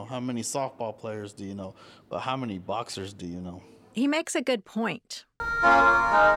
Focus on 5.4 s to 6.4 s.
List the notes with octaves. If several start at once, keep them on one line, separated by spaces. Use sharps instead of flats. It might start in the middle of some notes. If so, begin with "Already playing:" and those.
Already playing: A#4
A#3 C#4 F4
G#3 D#4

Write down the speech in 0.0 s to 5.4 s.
How many softball players do you know? But how many boxers do you know? He makes a good point.